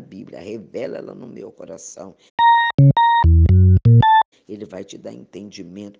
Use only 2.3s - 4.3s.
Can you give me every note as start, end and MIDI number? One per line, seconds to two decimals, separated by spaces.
2.39 2.70 82
2.79 2.91 49
2.97 3.22 82
3.24 3.46 40
3.49 3.77 42
3.85 4.00 46
4.02 4.21 81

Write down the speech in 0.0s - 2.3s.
Bíblia, revela ela no meu coração.